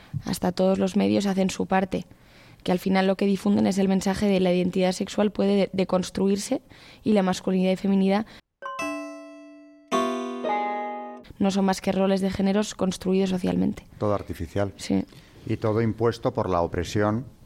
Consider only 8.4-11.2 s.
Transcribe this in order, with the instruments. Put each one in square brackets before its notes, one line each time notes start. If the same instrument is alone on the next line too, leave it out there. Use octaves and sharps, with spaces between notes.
[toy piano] C#5 C6
[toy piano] D4 C6 [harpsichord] E5
[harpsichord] B3 F4 G4 [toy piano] E5 C#6
[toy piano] E4 A4 D5 [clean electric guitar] D#5 G#5